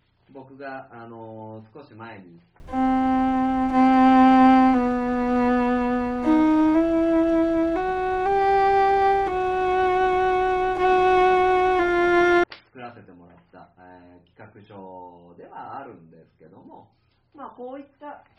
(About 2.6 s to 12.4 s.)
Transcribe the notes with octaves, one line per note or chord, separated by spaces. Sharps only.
C4
C4
B3
D#4
E4
F#4
G4
F#4
F#4
F4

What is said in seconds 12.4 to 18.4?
作らせてもらった、えー企画書ではあるんですけども、まあこういった